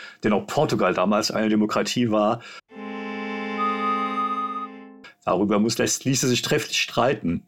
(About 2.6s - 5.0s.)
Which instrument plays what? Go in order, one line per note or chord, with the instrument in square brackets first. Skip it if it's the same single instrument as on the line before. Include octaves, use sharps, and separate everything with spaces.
[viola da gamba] G#3 C4 A4
[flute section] D#6